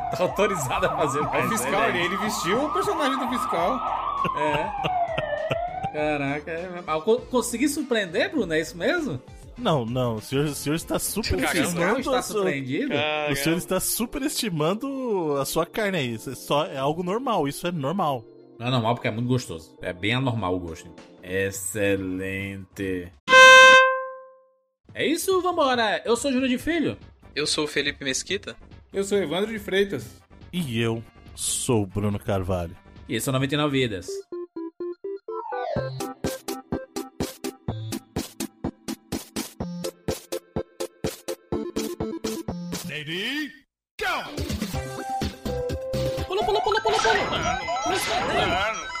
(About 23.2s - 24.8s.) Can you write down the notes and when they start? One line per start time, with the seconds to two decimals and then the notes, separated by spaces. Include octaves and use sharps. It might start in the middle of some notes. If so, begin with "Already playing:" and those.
23.30 C5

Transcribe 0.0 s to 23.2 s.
Tá autorizado a fazer É o fiscal, ele, ele vestiu o personagem do fiscal. É. Caraca, é... Co- consegui surpreender, Bruno? É isso mesmo? Não, não, o senhor, o senhor está O superestimando. está a sua- surpreendido? O senhor está superestimando a sua carne aí. Isso é, só, é algo normal, isso é normal. Não é normal porque é muito gostoso. É bem anormal o gosto. Excelente.